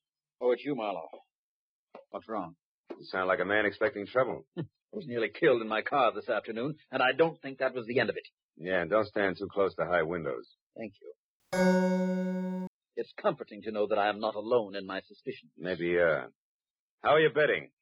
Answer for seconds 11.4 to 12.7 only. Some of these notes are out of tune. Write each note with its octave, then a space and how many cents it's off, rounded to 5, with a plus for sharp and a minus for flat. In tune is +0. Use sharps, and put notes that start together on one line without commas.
F#3 +0 C#5 -35 F#5 -15